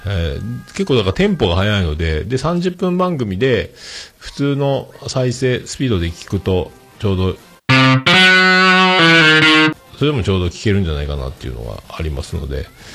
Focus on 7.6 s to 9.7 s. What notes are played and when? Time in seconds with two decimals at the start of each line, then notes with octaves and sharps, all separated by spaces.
7.70 C3
8.07 F3
8.14 F#3
8.99 E3
9.21 D#3
9.42 D#3